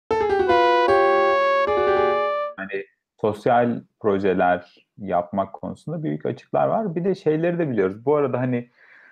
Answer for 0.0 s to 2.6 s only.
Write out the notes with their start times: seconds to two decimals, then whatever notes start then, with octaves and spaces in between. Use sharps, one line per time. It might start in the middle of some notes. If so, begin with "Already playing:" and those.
0.11 A4
0.21 G#4
0.29 G4
0.39 F#4
0.49 F4 B4
0.88 G4 C#5
1.67 G#4 D5
1.77 F#4
1.87 G4
1.97 G#4